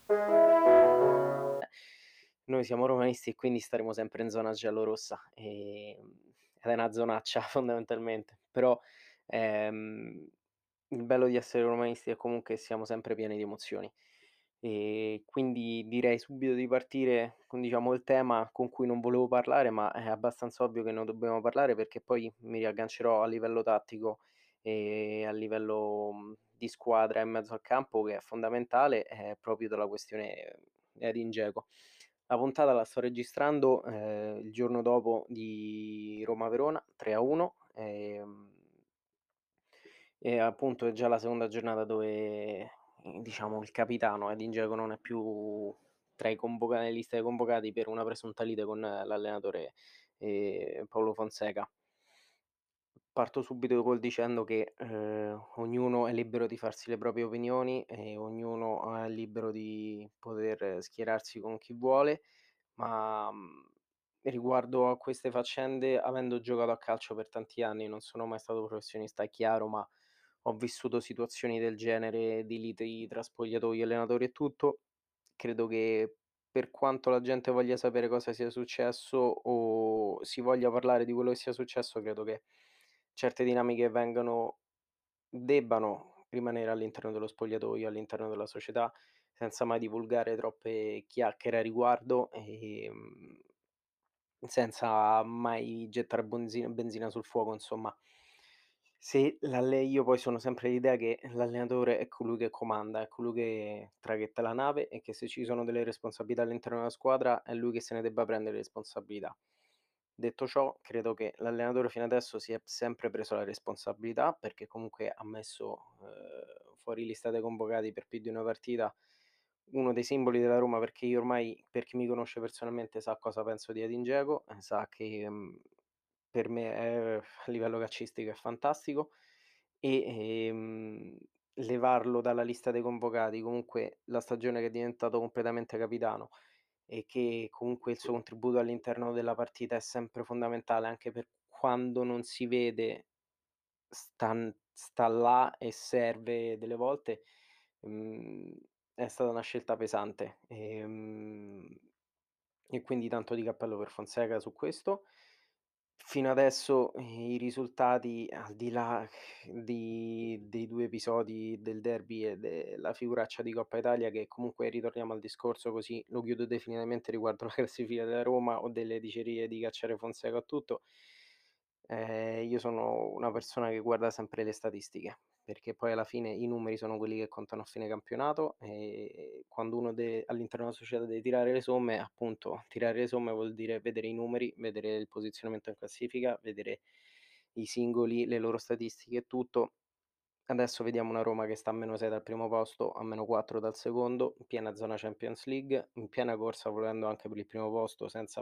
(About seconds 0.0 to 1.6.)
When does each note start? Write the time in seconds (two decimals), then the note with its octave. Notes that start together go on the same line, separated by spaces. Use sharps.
0.10 G#3
0.28 E4
0.46 E4
0.65 B2
0.82 B2
1.00 C#3